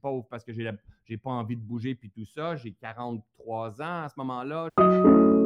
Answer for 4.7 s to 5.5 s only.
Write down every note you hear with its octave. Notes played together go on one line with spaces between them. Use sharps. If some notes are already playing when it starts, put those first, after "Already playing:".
F#3 D#5 D#6
A3 C#4 E4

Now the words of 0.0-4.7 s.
pauvre parce que je n'ai pas envie de bouger puis tout ça. J'ai 43 ans à ce moment-là.